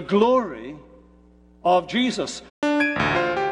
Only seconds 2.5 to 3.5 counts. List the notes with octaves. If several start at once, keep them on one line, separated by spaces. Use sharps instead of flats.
D4
G#6 D7 D#7
A1 D2
F4 C5
G4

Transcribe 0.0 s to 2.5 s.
glory of Jesus.